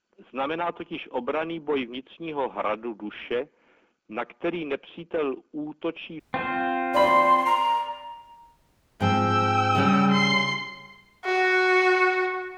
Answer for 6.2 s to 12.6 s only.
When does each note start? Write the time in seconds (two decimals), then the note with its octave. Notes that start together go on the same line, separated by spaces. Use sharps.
6.34 C4 F4 C5
6.94 D5 B5 C6
7.46 A#5
9.00 G#2 F3 C4 G5 E6
9.75 C#3 G3 C#4
10.11 C6 C7
11.25 F#4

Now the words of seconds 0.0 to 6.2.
Znamená totiž obraný boj vnitřního hradu duše, na který nepřítel útočí